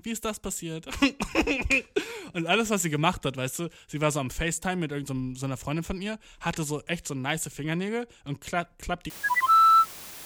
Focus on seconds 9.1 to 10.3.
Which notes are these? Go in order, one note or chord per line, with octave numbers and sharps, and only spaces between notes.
G#6
B5
B6
C6
E6